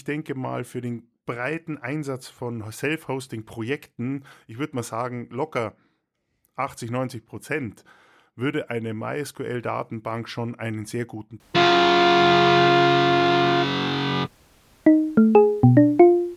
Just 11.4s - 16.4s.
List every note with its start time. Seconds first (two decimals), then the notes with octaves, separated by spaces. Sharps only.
11.55 F#2 C#3 F4
14.86 D#4
15.17 A3
15.35 G#4
15.63 B2
15.77 D4
15.99 F4